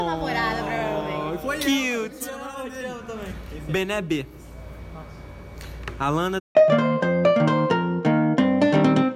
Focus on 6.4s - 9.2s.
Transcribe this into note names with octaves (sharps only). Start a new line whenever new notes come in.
D#5
D#3 A#3 D5
C5
F2 C5
D5
D#3 A#3
C5
F2 A#4
D#3 A#3
G2 C4
D4
D#3 G3 C4
C4
C4